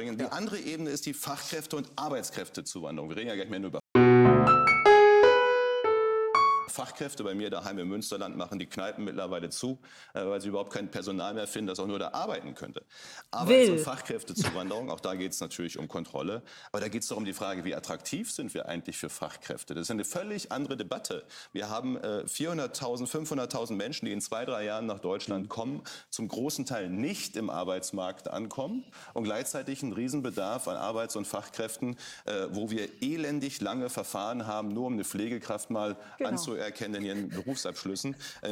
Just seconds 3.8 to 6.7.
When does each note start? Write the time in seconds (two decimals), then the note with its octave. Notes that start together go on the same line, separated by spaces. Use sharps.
3.95 B2
4.25 D2
4.47 E6
4.67 C#7
4.86 G#4
5.23 B4
5.84 A4
6.35 C#6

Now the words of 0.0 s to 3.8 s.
bringen, ja. die andere Ebene ist die Fachkräfte- und Arbeitskräftezuwanderung. Wir reden ja gar nicht mehr nur über